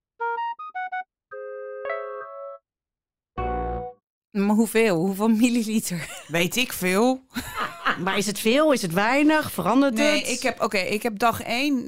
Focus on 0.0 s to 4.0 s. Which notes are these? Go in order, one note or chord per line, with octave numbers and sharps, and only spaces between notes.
A#4
A#5
D#6
F#5
F#5
G#4 C5
C#5 E5
A#1 F#4 B4 F#5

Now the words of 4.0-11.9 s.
Maar hoeveel? Hoeveel milliliter? Weet ik veel. Maar is het veel? Is het weinig? Verandert Nee, het? ik heb, oké, ik heb dag één.